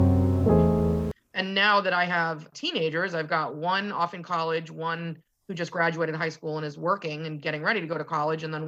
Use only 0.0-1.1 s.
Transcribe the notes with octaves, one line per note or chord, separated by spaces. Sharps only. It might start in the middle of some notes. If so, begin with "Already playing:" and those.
Already playing: F#2 C3 F#3 C4
E2 A3 D#4 G#4 C5